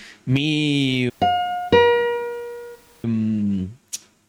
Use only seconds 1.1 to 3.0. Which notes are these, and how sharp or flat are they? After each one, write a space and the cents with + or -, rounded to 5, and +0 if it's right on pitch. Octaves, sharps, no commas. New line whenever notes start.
F5 +40
A#4 +40